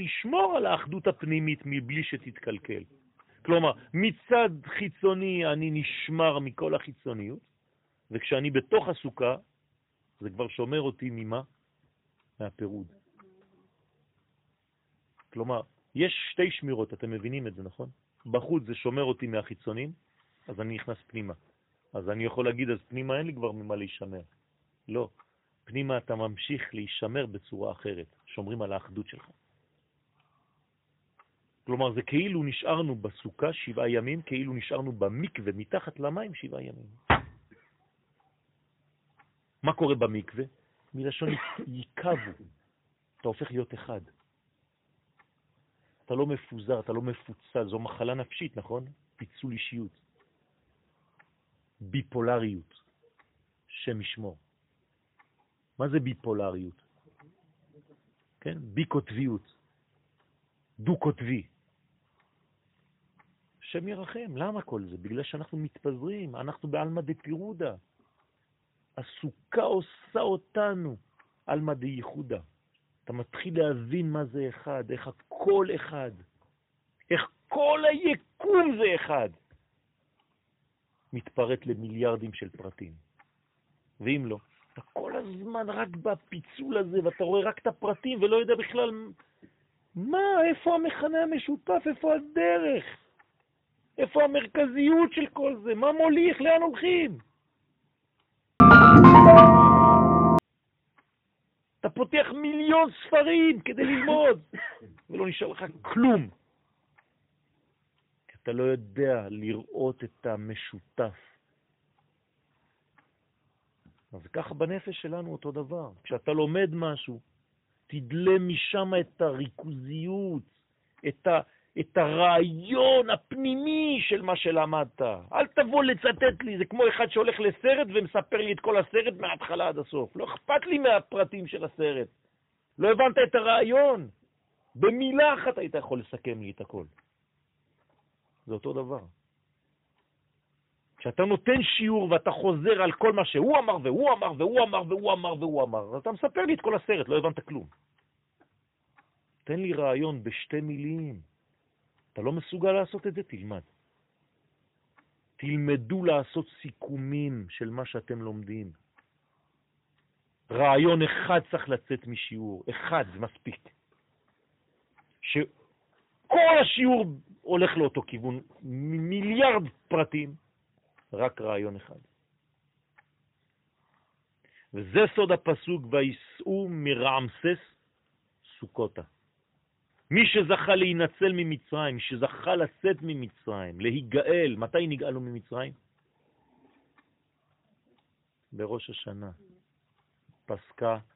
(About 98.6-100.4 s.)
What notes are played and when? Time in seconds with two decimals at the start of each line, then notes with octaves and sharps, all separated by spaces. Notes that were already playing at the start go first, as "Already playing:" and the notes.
Already playing: E2 C3 G3 A#3 D6 E6
98.71 F6
98.82 E6
98.92 E2 C3 F3 A3
99.04 C6
99.14 A#5
99.26 E5
99.36 D6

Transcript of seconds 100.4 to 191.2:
אתה פותח מיליון ספרים כדי ללמוד, ולא נשאר לך כלום. כי אתה לא יודע לראות את המשותף. אז ככה בנפש שלנו אותו דבר. כשאתה לומד משהו, תדלה משם את הריכוזיות, את, ה, את הרעיון הפנימי של מה שלמדת. אל תבוא לצטט לי, זה כמו אחד שהולך לסרט ומספר לי את כל הסרט מההתחלה עד הסוף. לא אכפת לי מהפרטים של הסרט. לא הבנת את הרעיון. במילה אחת היית יכול לסכם לי את הכל. זה אותו דבר. כשאתה נותן שיעור ואתה חוזר על כל מה שהוא אמר והוא אמר והוא אמר והוא אמר והוא אמר, אז אתה מספר לי את כל הסרט, לא הבנת כלום. תן לי רעיון בשתי מילים. אתה לא מסוגל לעשות את זה? תלמד. תלמדו לעשות סיכומים של מה שאתם לומדים. רעיון אחד צריך לצאת משיעור, אחד זה מספיק. שכל השיעור הולך לאותו כיוון, מיליארד פרטים, רק רעיון אחד. וזה סוד הפסוק, ויסעו מרעמסס סוכותה. מי שזכה להינצל ממצרים, שזכה לצאת ממצרים, להיגאל, מתי נגאלנו ממצרים? בראש השנה פסקה